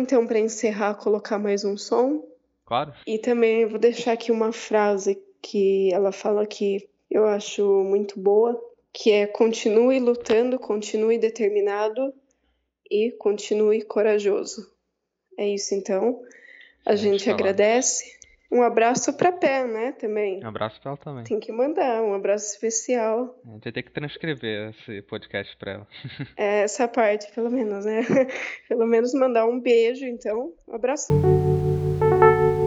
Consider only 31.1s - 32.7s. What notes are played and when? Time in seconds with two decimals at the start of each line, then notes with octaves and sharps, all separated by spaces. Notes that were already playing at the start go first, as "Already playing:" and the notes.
Already playing: F#2 D3 A4
31.24 F#4
32.01 A4
32.12 F#4
32.22 A4